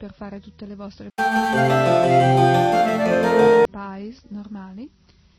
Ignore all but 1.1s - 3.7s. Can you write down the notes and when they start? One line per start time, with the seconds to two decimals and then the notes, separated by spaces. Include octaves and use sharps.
1.18 A3 G5
1.31 G5
1.36 A3
1.43 G5
1.53 C3 F5
1.64 F5
1.69 D4 E5
1.86 F3
2.03 C3
2.09 F5
2.20 C3 G5
2.37 F3
2.54 D4
2.72 A3 F5
2.85 A3 E5
2.98 D5
3.06 F2 C5
3.23 A3 A#4
3.39 D3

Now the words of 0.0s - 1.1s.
per fare tutte le vostre